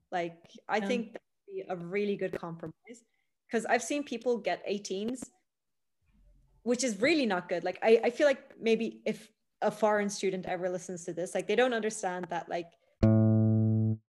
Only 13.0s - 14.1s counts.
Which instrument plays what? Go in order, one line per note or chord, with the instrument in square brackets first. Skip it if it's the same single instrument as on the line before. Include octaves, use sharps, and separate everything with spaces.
[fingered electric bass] A2